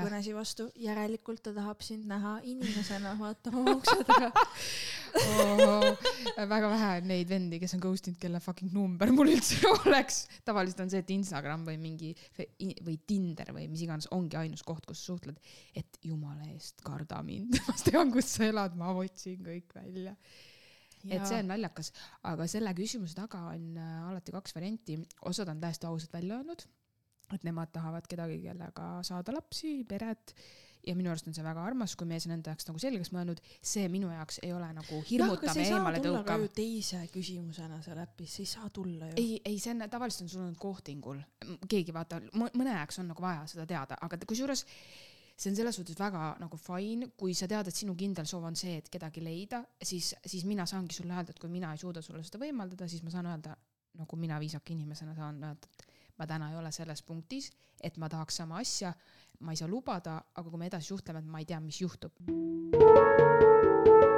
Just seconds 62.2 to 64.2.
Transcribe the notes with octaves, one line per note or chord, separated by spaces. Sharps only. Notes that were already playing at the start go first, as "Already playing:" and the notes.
Already playing: F3
E4
D3 A#4
A4
A#4
C#5
D3 A#4
A4
E4 G4
A4
C#5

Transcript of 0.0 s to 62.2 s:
kõnesi vastu, järelikult ta tahab sind näha inimesena, vaata oma ukse taga. väga vähe on neid vendi, kes on ghost inud, kelle fucking number mul üldse oleks. tavaliselt on see, et Instagram või mingi või Tinder või mis iganes ongi ainus koht, kus suhtled, et jumala eest karda mind, ma tean, kus sa elad, ma otsin kõik välja. Et see on naljakas, aga selle küsimuse taga on äh, alati kaks varianti, osad on täiesti ausalt välja öelnud, et nemad tahavad kedagi, kellega saada lapsi, peret. Ja minu arust on see väga armas, kui mees on enda jaoks nagu selgeks mõelnud, see minu jaoks ei ole nagu hirmutav ja eemale tõukav. teise küsimusena seal äpis, see ei saa tulla ju. ei, ei see on tavaliselt on sul olnud kohtingul, keegi vaata, mõne ajaks on nagu vaja seda teada, aga kusjuures see on selles suhtes väga nagu fine, kui sa tead, et sinu kindel soov on see, et kedagi leida, siis, siis mina saangi sulle öelda, et kui mina ei suuda sulle seda võimaldada, siis ma saan öelda, nagu mina viisaka inimesena saan öelda, et ma täna ei ole selles punktis, et ma tahaks sama asja, ma ei saa lubada, aga kui me edasi suhtleme, et ma ei tea, mis juhtub,